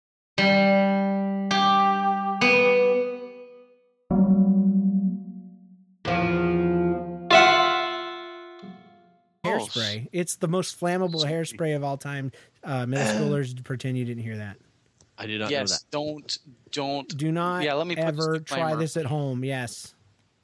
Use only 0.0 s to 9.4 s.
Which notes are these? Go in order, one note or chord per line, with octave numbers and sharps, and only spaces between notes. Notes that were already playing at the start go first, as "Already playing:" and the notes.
G3
G4
B3
F#3 G3 A#3
E2 F3
F4 E5 F#5